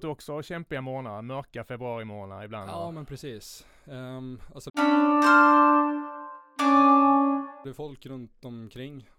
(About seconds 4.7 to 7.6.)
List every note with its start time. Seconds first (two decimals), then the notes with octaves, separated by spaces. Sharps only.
4.77 C#4 D4 B5
5.22 C5 C6 F6
6.59 C#4 D4 G#5 D6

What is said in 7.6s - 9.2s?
det är folk runt omkring